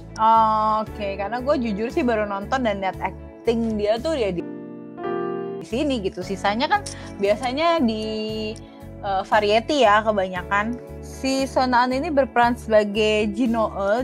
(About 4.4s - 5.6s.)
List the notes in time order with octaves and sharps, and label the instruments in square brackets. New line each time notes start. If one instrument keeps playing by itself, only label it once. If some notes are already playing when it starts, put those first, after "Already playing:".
Already playing: [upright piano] C3 F3 A#3 [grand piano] D4
[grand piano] F4
[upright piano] C3 F3 A#3 [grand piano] G4